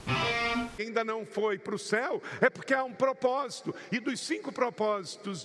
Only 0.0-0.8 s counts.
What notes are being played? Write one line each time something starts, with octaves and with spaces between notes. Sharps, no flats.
C3
E4
A#3